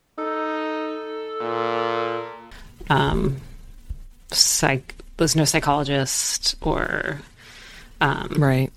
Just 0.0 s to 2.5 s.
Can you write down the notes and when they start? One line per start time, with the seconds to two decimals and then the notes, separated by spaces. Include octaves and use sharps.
0.19 D#4 A4
1.41 A#2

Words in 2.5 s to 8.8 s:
um psych there's no psychologist or um Right.